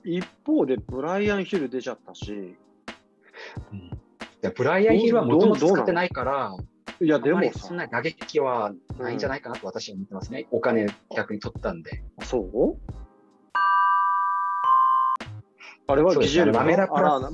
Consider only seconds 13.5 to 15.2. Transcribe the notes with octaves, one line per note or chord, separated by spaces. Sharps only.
B5 D6 G6
C6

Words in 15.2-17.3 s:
あれはビジュアルラメラプラス。